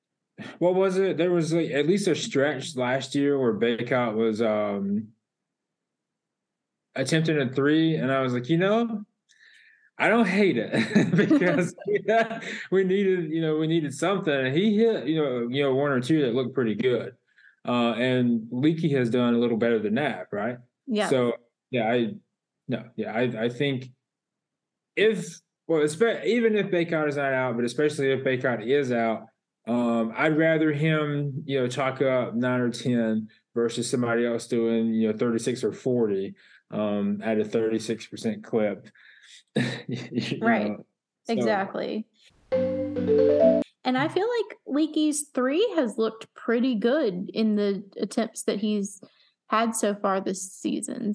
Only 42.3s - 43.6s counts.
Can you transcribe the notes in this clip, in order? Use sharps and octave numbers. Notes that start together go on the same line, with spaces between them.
G2 F#3 B3 D4 C5
G2 F#3 B3 D4 B4
A4
C5
D5
F#3 B3 D4 E5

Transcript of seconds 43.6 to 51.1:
And I feel like Leaky's three has looked pretty good in the attempts that he's had so far this season.